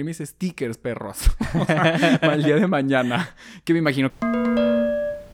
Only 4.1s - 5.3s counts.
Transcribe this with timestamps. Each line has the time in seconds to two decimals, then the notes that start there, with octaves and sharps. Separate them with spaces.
4.22 A#3
4.34 B4
4.45 A#3
4.57 D5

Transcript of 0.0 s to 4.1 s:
mis stickers, perros. Para el día de mañana. Que me imagino